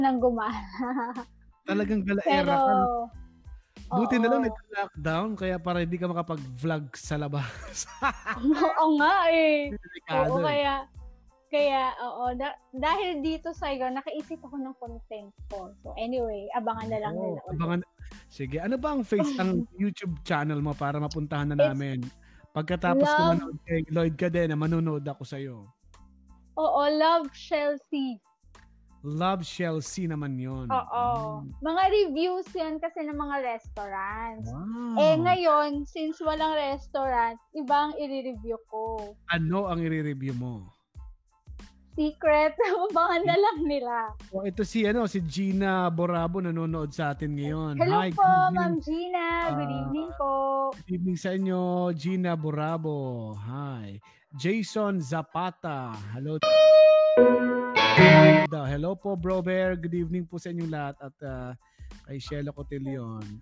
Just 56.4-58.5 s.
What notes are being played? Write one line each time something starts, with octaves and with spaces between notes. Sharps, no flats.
D#5
B3
A4 C#5
D#3 F#3 D#4 B6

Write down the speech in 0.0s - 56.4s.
nang gumana. Talagang Pero, galaera ka. Buti na lang nag-lockdown kaya para hindi ka makapag-vlog sa labas. Oo nga eh. Oo, eh. kaya, kaya, oo. Da- dahil dito sa iyo, nakaisip ako ng content ko. So anyway, abangan na lang Oo, nila. ulit. abangan. Sige, ano ba ang face ang YouTube channel mo para mapuntahan na It's- namin? Pagkatapos ko Love. manood kay Lloyd Cadena, manonood ako sa'yo. Oo, Love Chelsea. Love Shell C naman yon. Oo. Mga reviews yan kasi ng mga restaurants. Wow. Eh ngayon, since walang restaurant, ibang i-review ko. Ano ang i-review mo? Secret, abangan na lang nila. Oh, ito si ano si Gina Borabo nanonood sa atin ngayon. Hello Hi, po. Ma'am Gina. Good Ah, evening po. Good evening sa inyo, Gina Borabo. Hi. Jason Zapata. Hello